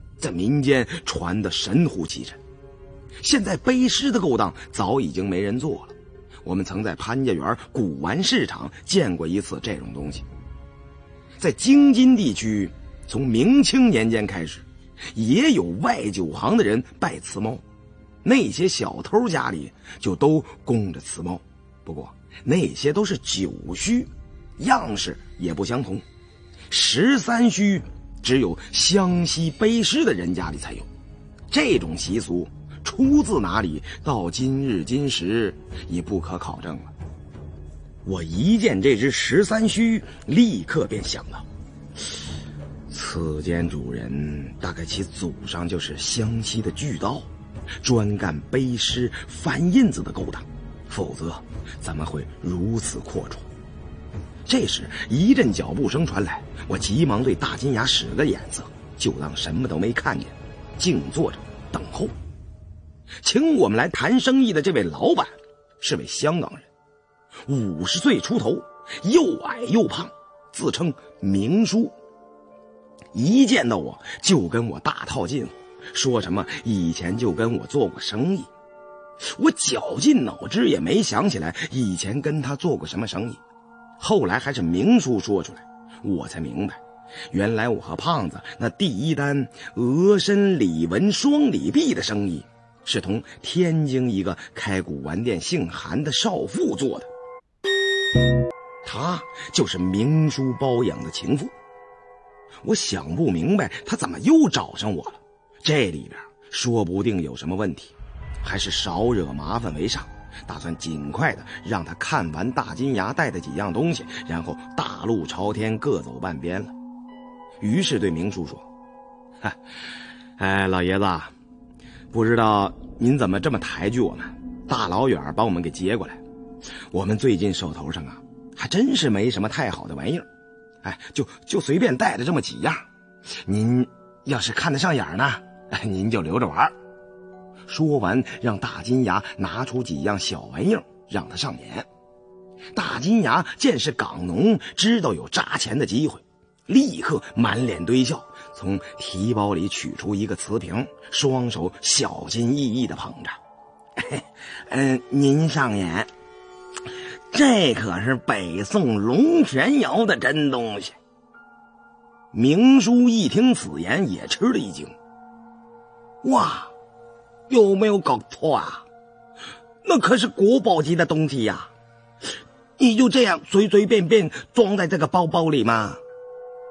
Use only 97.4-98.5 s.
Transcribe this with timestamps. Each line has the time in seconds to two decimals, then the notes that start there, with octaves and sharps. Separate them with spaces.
97.64 G4 A#6
98.15 C2 C3 A#3 F4 B4 D#5